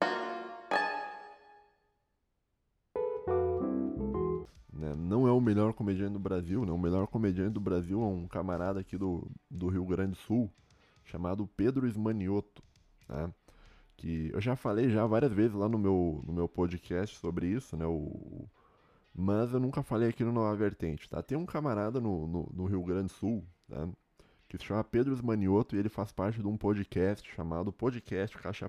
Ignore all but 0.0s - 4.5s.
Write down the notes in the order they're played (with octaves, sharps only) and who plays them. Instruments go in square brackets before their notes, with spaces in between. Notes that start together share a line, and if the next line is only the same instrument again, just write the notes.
[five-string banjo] A#3 F4 F#4
G#4 G#5 A5
[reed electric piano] G#4 A4 B4
F2 F#4 A4 B4 F5 D6
G3 C4 D4 E4
C2 G#3 A4
E2 E3 F#4 G#4 C6